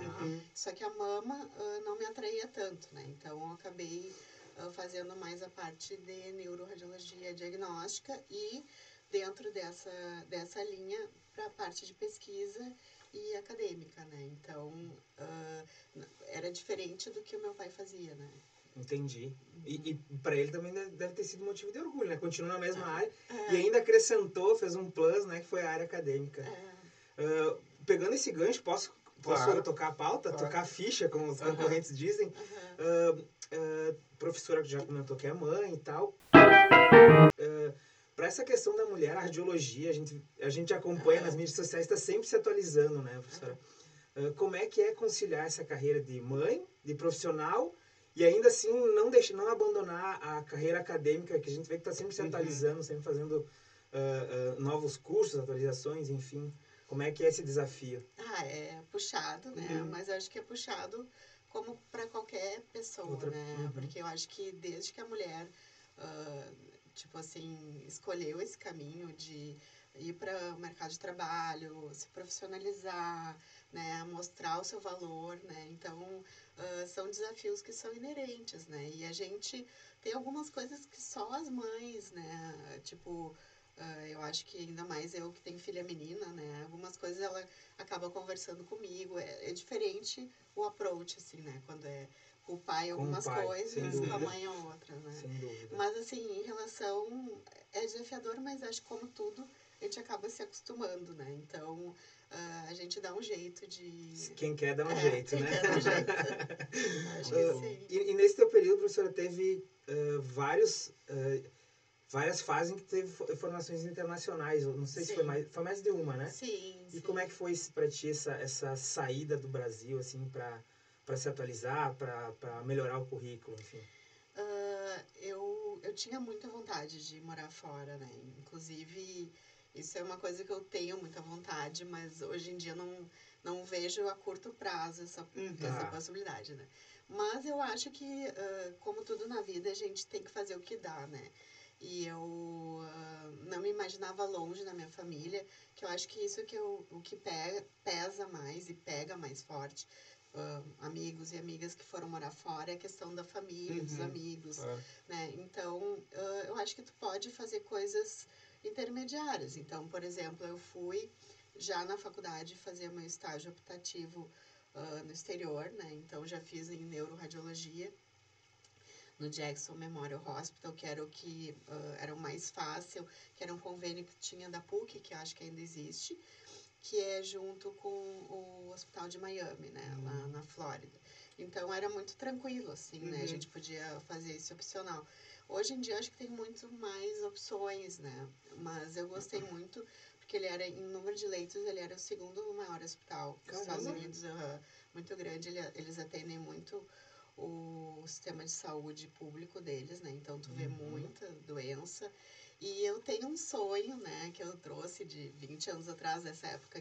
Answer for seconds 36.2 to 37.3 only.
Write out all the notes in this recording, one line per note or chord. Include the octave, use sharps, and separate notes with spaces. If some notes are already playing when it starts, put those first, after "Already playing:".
E4 G4 G#4 B4 D#5
G4 G5
E4 B4 F5
A#3 G4 A4 A#4
D#3 E3 D#4 G#4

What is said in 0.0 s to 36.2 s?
Uhum. Só que a mama uh, não me atraía tanto, né? Então, eu acabei uh, fazendo mais a parte de neuroradiologia diagnóstica e dentro dessa, dessa linha para a parte de pesquisa e acadêmica, né? Então, uh, era diferente do que o meu pai fazia, né? Entendi. E, e para ele também deve ter sido motivo de orgulho, né? Continua na mesma área É. e ainda acrescentou, fez um plus, né? Que foi a área acadêmica. É, Uh, pegando esse gancho, posso, posso Claro. tocar a pauta? Claro. Tocar a ficha, como os Aham. concorrentes dizem? aham. Uh, uh, professora que já comentou que é mãe e tal.